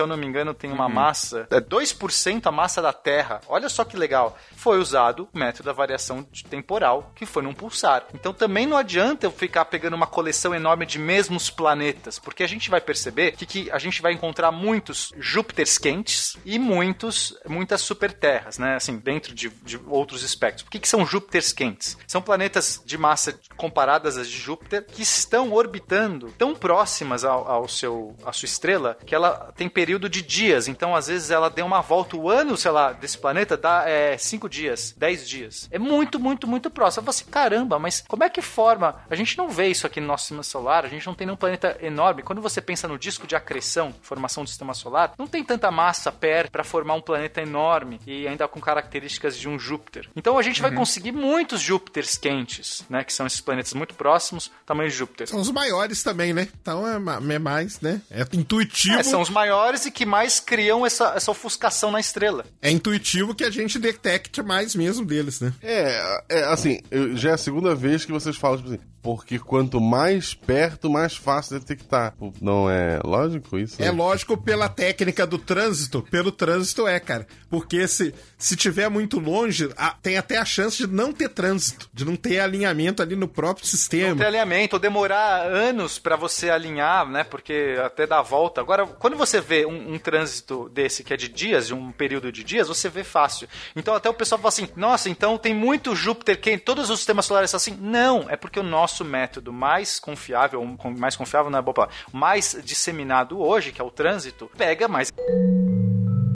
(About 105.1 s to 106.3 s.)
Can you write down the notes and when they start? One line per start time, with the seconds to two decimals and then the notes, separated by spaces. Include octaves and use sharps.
105.18 B4
105.28 F#3 A#4
105.68 A2
106.07 C3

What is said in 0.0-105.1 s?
eu não me engano tem uma massa. É 2% a massa da Terra. Olha só que legal. Foi usado o método da variação temporal, que foi num pulsar. Então também não adianta eu ficar pegando uma coleção enorme de mesmos planetas, porque a gente vai perceber que, que a gente vai encontrar muitos Júpiters quentes e muitos, muitas superterras, né? Assim, dentro de, de outros espectros. Por que, que são Júpiters quentes? São planetas de massa comparadas às de Júpiter que estão orbitando tão próximas ao, ao seu, à sua estrela que ela tem período de dias. Então, às vezes, ela deu uma volta. O ano, sei lá, desse planeta dá 5 dias, 10 dias. É muito, muito, muito próximo. Falo assim, caramba, mas como é que forma? A gente não vê isso aqui no nosso sistema solar, a gente não tem nenhum planeta enorme. Quando você pensa no disco de acreção, formação do sistema solar, não tem tanta massa perto para formar um planeta enorme e ainda com características de um Júpiter. Então a gente vai conseguir muitos Júpiters quentes, né? Que são esses planetas muito próximos, tamanho de Júpiter. São os maiores também, né? Então é, é mais, né? É intuitivo. É, são os maiores e que mais criam essa, essa ofuscação na estrela. É intuitivo que a gente detecte mais mesmo deles, né? É, é, assim, eu- já é a segunda vez que vocês falam, tipo assim, porque quanto mais perto, mais fácil detectar. Não é lógico isso? É lógico pela técnica do trânsito, pelo trânsito é, cara. Porque se, se tiver muito longe, a- tem até a chance de não ter trânsito, de não ter alinhamento ali no próprio Ter sistema. alinhamento, ou demorar anos pra você alinhar, né? Porque até dar a volta. Agora, quando você vê um, um trânsito desse que é de dias, de um período de dias, você vê fácil. Então até o pessoal fala assim: nossa, então tem muito Júpiter quente, todos os sistemas solares são assim. Não, é porque o nosso método mais confiável, mais confiável não é boa palavra, mais disseminado hoje, que é o trânsito, pega mais